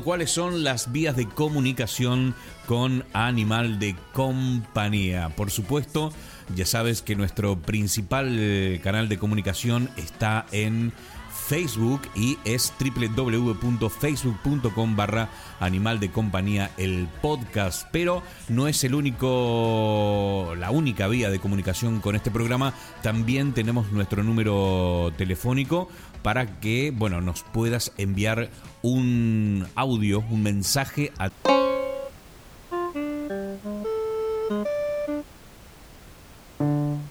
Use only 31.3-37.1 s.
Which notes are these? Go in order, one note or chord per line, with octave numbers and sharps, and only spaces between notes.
C#4 C5
F4
D4
G3
G#3
A4
G#3
D5
D4
D3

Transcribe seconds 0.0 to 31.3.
cuáles son las vías de comunicación con Animal de Compañía. Por supuesto, ya sabes que nuestro principal canal de comunicación está en Facebook y es www.facebook.com barra Animal de Compañía el podcast. Pero no es el único, la única vía de comunicación con este programa. También tenemos nuestro número telefónico para que, bueno, nos puedas enviar un audio, un mensaje a